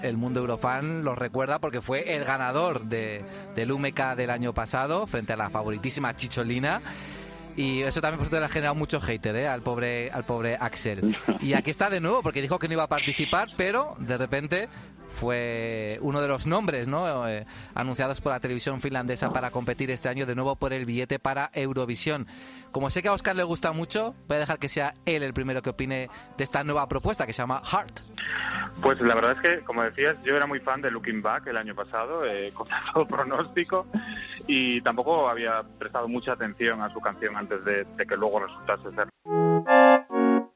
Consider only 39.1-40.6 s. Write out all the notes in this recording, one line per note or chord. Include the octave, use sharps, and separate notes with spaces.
E3 G#4
C4 C5 D5 F5 G#5 A5
A#3 C#4 F#4 A#4 C#5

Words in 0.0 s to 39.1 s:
El mundo eurofan lo recuerda porque fue el ganador de, del UMK del año pasado frente a la favoritísima Chicholina. Y eso también por cierto le ha generado mucho hater ¿eh? al pobre al pobre Axel. Y aquí está de nuevo porque dijo que no iba a participar, pero de repente fue uno de los nombres ¿no? Eh, anunciados por la televisión finlandesa para competir este año de nuevo por el billete para Eurovisión. Como sé que a Oscar le gusta mucho, voy a dejar que sea él el primero que opine de esta nueva propuesta que se llama Heart. Pues la verdad es que, como decías, yo era muy fan de Looking Back el año pasado, eh, con pronóstico, y tampoco había prestado mucha atención a su canción antes de, que luego resultase ser